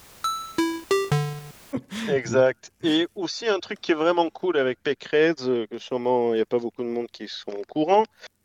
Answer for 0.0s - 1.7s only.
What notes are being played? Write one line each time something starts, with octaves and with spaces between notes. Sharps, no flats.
E6
E4
G4
D3